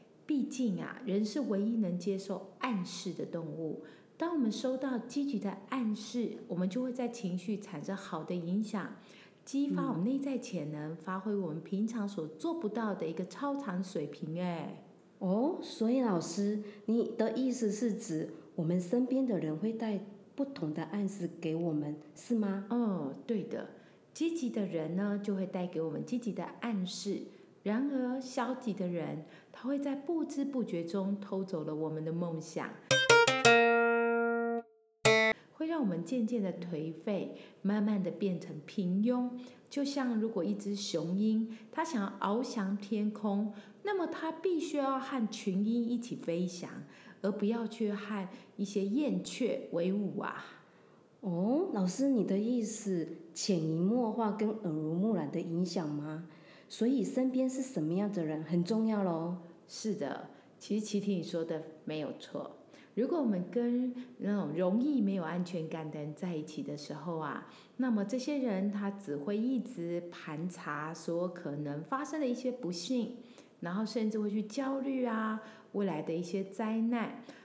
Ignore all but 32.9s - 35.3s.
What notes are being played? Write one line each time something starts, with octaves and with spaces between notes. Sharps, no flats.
C5
A#4
C4
A#3
A3